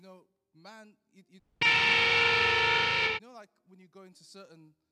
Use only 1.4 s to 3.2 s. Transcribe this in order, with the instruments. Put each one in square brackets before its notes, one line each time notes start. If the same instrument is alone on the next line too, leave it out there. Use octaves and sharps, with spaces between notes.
[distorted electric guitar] A4 A#4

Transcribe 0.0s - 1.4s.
know, man, you, you